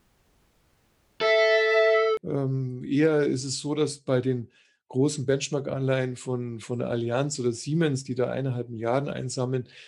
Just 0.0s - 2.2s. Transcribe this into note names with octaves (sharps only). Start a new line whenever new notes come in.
A4 E5